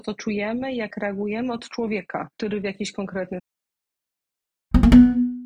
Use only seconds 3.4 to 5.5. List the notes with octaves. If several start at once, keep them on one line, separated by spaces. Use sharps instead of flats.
C4
A#3
B3